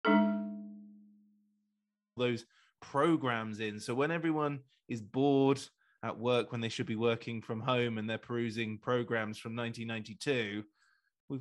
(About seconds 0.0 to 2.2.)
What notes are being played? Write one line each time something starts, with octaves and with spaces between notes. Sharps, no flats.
G#3 D4 D#4 A4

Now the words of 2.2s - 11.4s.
those programs in. So when everyone is bored at work when they should be working from home and they're perusing programs from 1992, we've